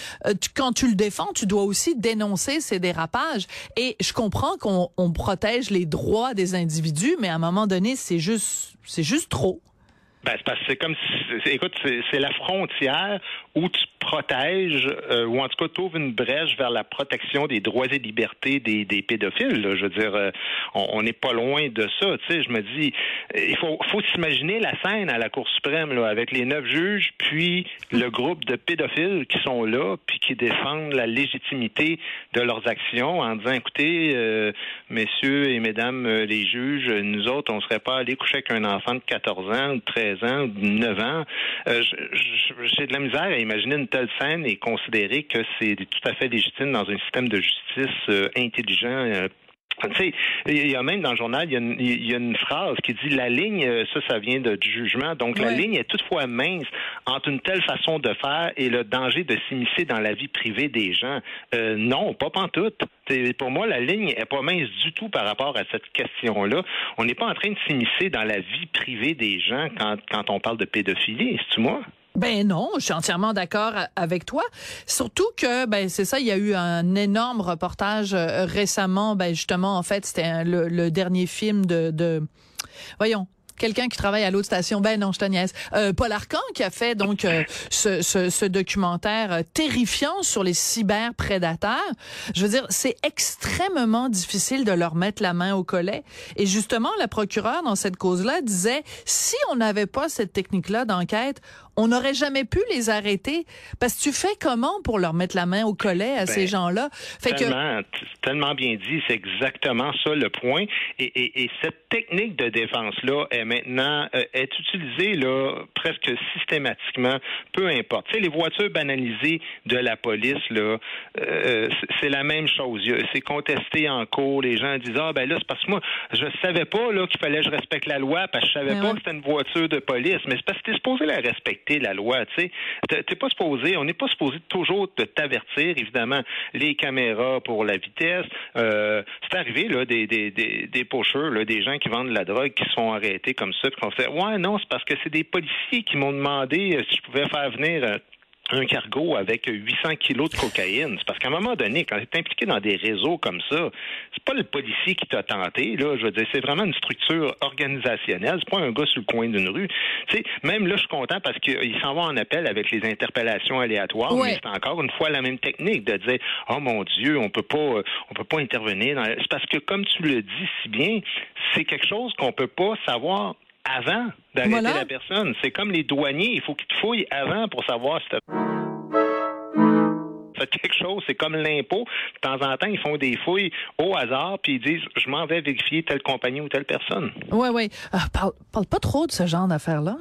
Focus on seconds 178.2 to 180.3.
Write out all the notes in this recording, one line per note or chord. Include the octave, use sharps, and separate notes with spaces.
D#3 F#3 A3 E4
D#4 A4 C#5 E5
E3 A3 D#4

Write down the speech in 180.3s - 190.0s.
fait quelque chose. C'est comme l'impôt. De temps en temps, ils font des fouilles au hasard, puis ils disent, je m'en vais vérifier telle compagnie ou telle personne. Ouais, ouais. Ah, parle, parle pas trop de ce genre d'affaires-là.